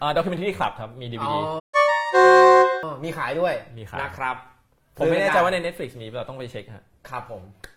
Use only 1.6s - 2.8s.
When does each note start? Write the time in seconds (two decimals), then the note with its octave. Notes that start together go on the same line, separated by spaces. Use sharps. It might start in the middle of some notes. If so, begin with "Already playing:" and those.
1.75 D5 C#6
1.88 A#5
2.14 F#4 C5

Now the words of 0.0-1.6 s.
ด็อกิเมนทรีคลับครับ มีดีอ๋วีอดี